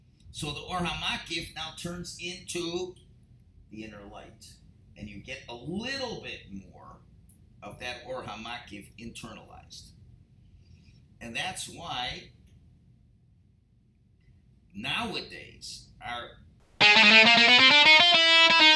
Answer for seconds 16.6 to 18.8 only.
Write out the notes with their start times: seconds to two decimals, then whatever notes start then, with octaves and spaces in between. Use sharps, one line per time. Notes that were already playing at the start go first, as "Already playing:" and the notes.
16.82 G#3
16.96 A3
17.04 G#3
17.11 A3
17.26 A#3
17.37 A#3
17.49 B3
17.59 C4
17.71 D4
17.86 D#4
18.00 F4
18.15 E4
18.51 E4
18.60 D#4